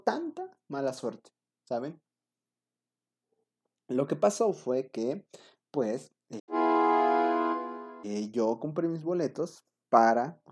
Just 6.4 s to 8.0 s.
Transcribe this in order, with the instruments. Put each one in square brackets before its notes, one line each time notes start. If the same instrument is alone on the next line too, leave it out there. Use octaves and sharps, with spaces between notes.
[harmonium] B3 E4 F4 G#4